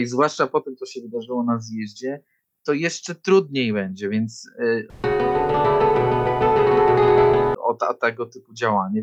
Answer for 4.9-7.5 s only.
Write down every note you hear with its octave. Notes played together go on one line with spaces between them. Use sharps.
C#3 F#4
B3
D3
D3 D4
C#3 E4
B3 A4
B2 B4
B3
B2 B4
B3 A4
C#3 G#4
B3 F#4
A4
B2
G#4
B3 F#4
D3 E4
B3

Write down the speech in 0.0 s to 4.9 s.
i zwłaszcza po tym, co się wydarzyło na zjeździe, to jeszcze trudniej będzie, więc y,